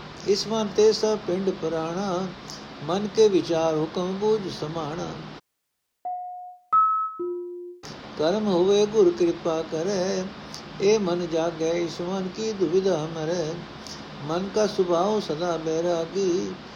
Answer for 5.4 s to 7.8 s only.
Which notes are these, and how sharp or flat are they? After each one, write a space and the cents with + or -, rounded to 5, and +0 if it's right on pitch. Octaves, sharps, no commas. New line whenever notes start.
F#5 -40
E6 -35
F4 +20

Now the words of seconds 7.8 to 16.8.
ਕਰਮ ਹੋਵੇ ਗੁਰ ਕਿਰਪਾ ਕਰੇ ਇਹ ਮਨ ਜਾਗੇ ਇਸ ਮਨ ਕੀ ਦੁਵਿਧਾ ਮਰੇ। ਮਨ ਕਾ ਸੁਭਾਉ ਸਦਾ ਬੈਰਾਗੀ